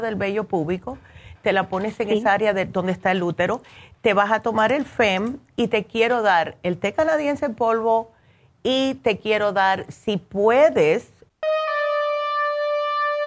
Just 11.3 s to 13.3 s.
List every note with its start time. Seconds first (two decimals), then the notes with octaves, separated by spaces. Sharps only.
11.43 D#5
11.68 D5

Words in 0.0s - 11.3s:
del vello púbico. Te la pones en Sí. esa área de donde está el útero. Te vas a tomar el FEM y te quiero dar el té canadiense en polvo y te quiero dar, si puedes,